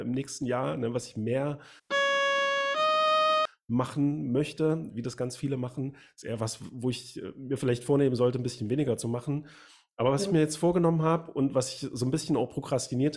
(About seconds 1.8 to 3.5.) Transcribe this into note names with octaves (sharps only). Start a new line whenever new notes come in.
C#5
D#5